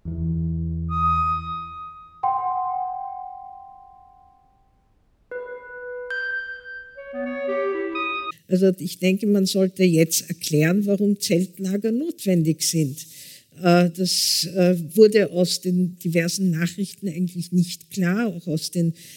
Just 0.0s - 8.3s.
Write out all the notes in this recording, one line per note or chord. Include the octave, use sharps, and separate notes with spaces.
E2 E3
D#6
F#5 G5 C6
B4
G6
C#5
B3
C#5
G4
E4
D#6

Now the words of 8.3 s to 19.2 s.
Also ich denke, man sollte jetzt erklären, warum Zeltlager notwendig sind. Äh, das äh, wurde aus den diversen Nachrichten eigentlich nicht klar, auch aus den